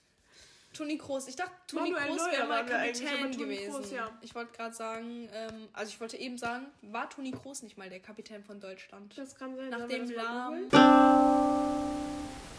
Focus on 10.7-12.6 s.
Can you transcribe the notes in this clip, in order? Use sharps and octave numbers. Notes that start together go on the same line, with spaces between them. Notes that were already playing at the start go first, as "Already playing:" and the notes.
C4 D4 D5